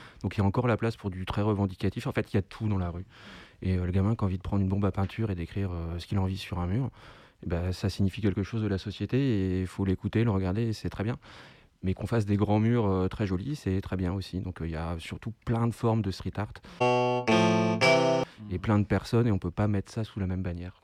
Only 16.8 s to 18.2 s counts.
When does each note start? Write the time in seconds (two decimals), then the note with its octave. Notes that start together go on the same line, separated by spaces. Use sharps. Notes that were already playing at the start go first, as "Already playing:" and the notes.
Already playing: B2
17.28 A2 F3
17.81 C3 E3 E4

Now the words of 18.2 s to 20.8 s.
et plein de personnes et on peut pas mettre ça sous la même bannière.